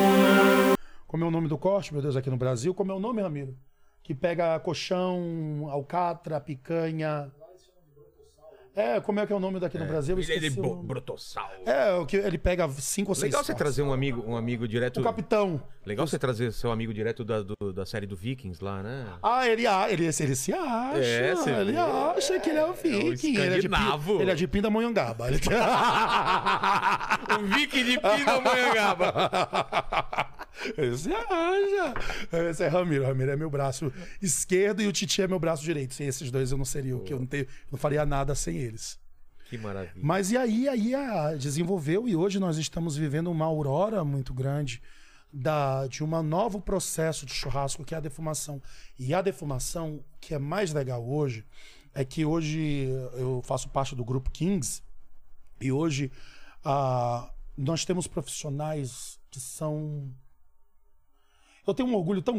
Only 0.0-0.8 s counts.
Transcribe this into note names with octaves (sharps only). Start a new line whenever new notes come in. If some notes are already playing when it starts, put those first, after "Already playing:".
Already playing: G3 C4
A#4